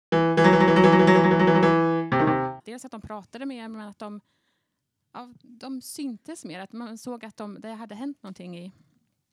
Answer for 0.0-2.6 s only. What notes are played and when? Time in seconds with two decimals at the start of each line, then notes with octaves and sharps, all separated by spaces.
0.12 E3
0.37 E3
0.44 F#3
0.53 E3
0.60 F#3
0.68 E3
0.76 F#3
0.84 E3
0.92 F#3
0.99 E3
1.07 F#3
1.15 E3
1.24 F#3
1.31 E3
1.39 F#3
1.47 E3
1.55 F#3
1.63 E3
2.12 C3
2.20 D#3
2.27 C3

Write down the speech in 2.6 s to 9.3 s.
Dels att de pratade mer, men att de, ja, de syntes mer. Att man såg att de, det hade hänt någonting i,